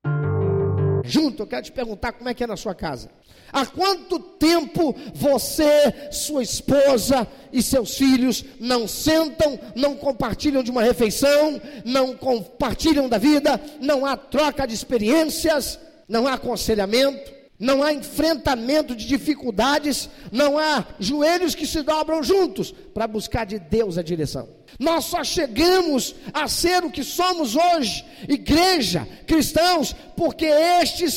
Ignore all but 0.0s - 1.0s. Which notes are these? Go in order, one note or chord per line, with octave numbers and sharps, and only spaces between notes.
D3 F4
G2
F3
G2
D3